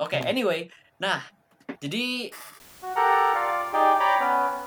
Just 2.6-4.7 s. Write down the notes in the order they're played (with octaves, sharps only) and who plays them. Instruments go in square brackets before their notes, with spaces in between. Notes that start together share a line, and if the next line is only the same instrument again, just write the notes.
[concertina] F#4
G4 A4 A#4 F#5 A#5
F4 D5 F5
D#4 G4 G#4 D5 G5
C#5 D5 G5 A#5 B5 D6
B3 C#4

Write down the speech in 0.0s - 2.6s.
Oke, Hmm. anyway. Nah, jadi